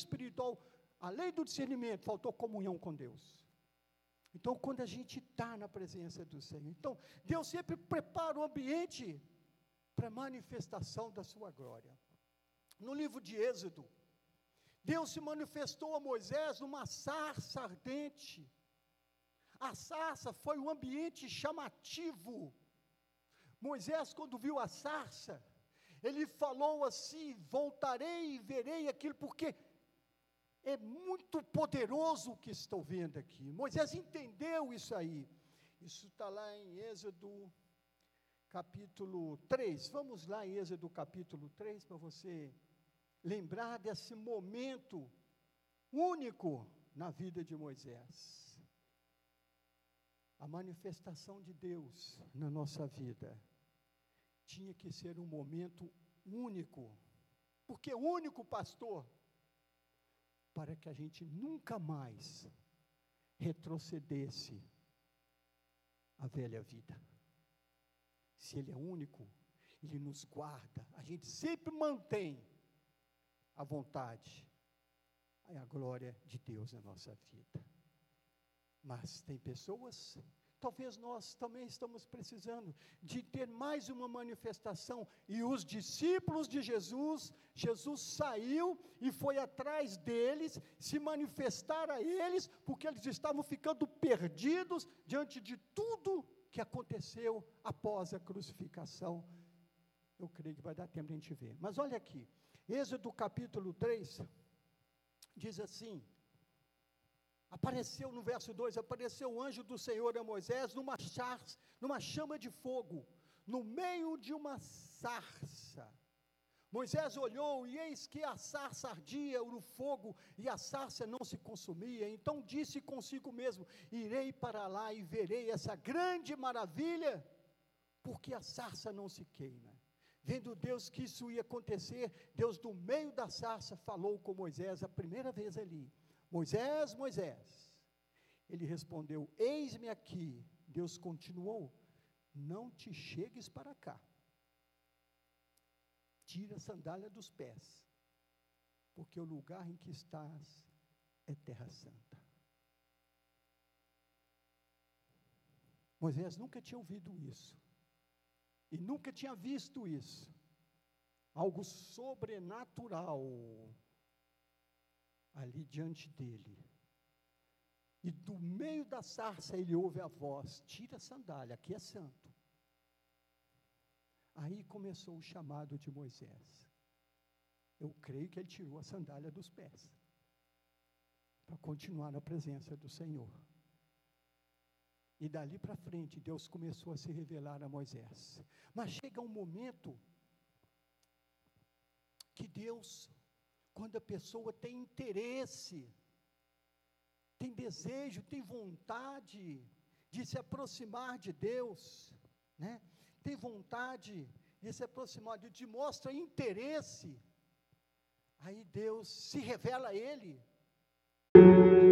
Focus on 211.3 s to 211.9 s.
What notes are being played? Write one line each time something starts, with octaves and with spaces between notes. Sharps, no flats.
F#3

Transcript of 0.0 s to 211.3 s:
espiritual. Além do discernimento, faltou comunhão com Deus. Então, quando a gente está na presença do Senhor, então, Deus sempre prepara o ambiente para a manifestação da sua glória. No livro de Êxodo, Deus se manifestou a Moisés numa sarça ardente. A sarça foi um ambiente chamativo. Moisés, quando viu a sarça, ele falou assim: Voltarei e verei aquilo, porque é muito poderoso o que estou vendo aqui. Moisés entendeu isso aí. Isso está lá em Êxodo capítulo 3. Vamos lá em Êxodo capítulo 3 para você lembrar desse momento único na vida de Moisés. A manifestação de Deus na nossa vida tinha que ser um momento único. Porque único, pastor, para que a gente nunca mais retrocedesse a velha vida. Se Ele é único, Ele nos guarda, a gente sempre mantém a vontade e a glória de Deus na nossa vida. Mas tem pessoas, talvez nós também estamos precisando de ter mais uma manifestação. E os discípulos de Jesus, Jesus saiu e foi atrás deles, se manifestar a eles, porque eles estavam ficando perdidos diante de tudo que aconteceu após a crucificação. Eu creio que vai dar tempo de a gente ver. Mas olha aqui, Êxodo capítulo 3 diz assim: Apareceu no verso 2: Apareceu o anjo do Senhor a Moisés numa, numa chama de fogo, no meio de uma sarça. Moisés olhou e eis que a sarça ardia no fogo e a sarça não se consumia. Então disse consigo mesmo: Irei para lá e verei essa grande maravilha, porque a sarça não se queima. Vendo Deus que isso ia acontecer, Deus do meio da sarça falou com Moisés a primeira vez ali. Moisés, Moisés. Ele respondeu: Eis-me aqui. Deus continuou: Não te chegues para cá. Tira a sandália dos pés, porque o lugar em que estás é terra santa. Moisés nunca tinha ouvido isso e nunca tinha visto isso. Algo sobrenatural ali diante dele. E do meio da sarça ele ouve a voz: tira a sandália, aqui é santo. Aí começou o chamado de Moisés. Eu creio que ele tirou a sandália dos pés para continuar na presença do Senhor. E dali para frente, Deus começou a se revelar a Moisés. Mas chega um momento que Deus, quando a pessoa tem interesse, tem desejo, tem vontade de se aproximar de Deus, né? tem vontade de se aproximar, de, de interesse, aí Deus se revela a ele.